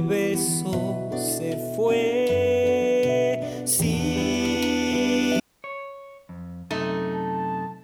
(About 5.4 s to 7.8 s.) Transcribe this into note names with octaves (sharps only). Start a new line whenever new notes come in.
C#5
F2
F#2 C3 A3 D#4
A5